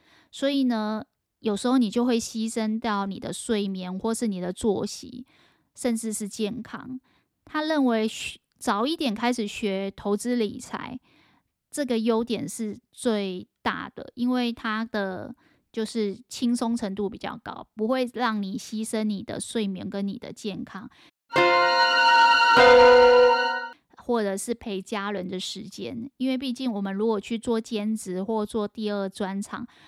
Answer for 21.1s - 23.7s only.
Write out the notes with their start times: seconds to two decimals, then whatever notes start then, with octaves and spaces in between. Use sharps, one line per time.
21.36 F4 C5 A#5 F6 F#6
22.57 B3 B4 C5 F5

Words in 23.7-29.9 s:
或者是陪家人的时间。因为毕竟我们如果去做兼职或做第二专场，